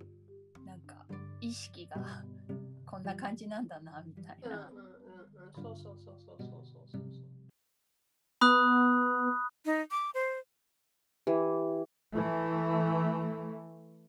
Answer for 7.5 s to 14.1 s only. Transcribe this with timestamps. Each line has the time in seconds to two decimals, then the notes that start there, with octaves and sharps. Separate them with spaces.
8.41 B3 B5 D#6 F#6
9.65 D#4
9.91 D6
10.14 C5
11.27 E3 G4
12.15 E3 A3